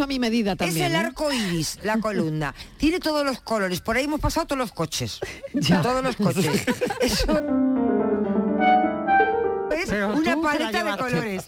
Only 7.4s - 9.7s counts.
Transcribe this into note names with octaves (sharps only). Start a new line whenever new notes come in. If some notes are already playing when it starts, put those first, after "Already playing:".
Already playing: D4
C4
A#3
G#3
A3
G#3
G3
A3
D4
D#4 F#5
E4
F4 G5
A4
A#4
G4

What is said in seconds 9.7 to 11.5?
es Pero una paleta de colores,